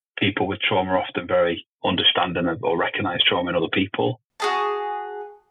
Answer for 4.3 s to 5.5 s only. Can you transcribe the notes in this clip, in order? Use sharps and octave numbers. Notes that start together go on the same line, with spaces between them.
F#4 G#4 A5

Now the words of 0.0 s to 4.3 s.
people with trauma are often very understanding of or recognize trauma in other people.